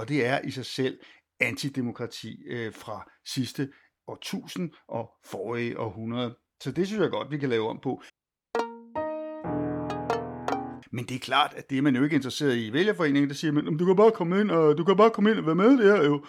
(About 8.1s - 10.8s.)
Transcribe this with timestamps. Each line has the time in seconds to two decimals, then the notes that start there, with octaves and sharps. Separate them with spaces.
8.55 A#3 A#4
8.95 D#4 D#5 A#5
9.44 E2 B2 D3
9.90 G#4
10.10 A#3 A4
10.48 C#3 G5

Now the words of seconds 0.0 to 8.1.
Og det er i sig selv antidemokrati øh, fra sidste årtusind og forrige århundrede. Så det synes jeg godt, vi kan lave om på.